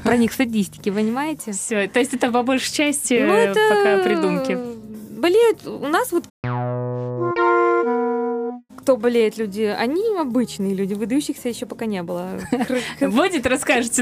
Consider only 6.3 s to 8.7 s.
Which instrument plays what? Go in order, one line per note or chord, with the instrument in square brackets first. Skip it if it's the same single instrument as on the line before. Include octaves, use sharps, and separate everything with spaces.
[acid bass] B2
[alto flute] F4
[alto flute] F4 [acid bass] A#4
[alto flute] B3